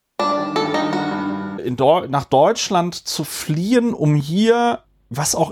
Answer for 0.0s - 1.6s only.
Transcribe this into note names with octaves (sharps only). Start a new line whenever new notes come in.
G2 D4
D#3
G2 A4
D#3 D#4
G2 F#4
G2
G2